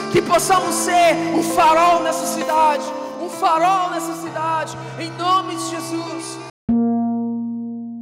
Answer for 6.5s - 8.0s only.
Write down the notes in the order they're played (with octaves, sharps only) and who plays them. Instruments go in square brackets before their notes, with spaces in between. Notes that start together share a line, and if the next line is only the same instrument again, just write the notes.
[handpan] A#3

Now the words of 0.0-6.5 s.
que possamos ser um farol nessa cidade. Um farol nessa cidade. Em nome de Jesus.